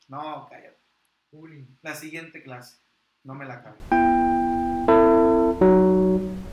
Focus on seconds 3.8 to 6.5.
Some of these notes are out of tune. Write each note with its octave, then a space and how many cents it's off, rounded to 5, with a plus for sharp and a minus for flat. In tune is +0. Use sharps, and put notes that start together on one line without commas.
B3 +0 E4 +30 G5 +15
C4 -15 E4 +25 A4 +35
F#3 +20 D#4 -10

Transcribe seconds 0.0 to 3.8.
No, cállate. La siguiente clase, no me la acabé.